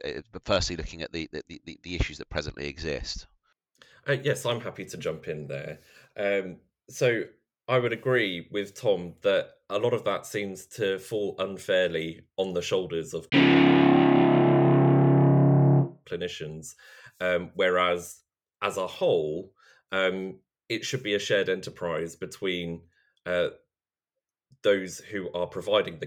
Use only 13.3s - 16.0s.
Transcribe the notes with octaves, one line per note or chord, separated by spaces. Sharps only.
C#3 F3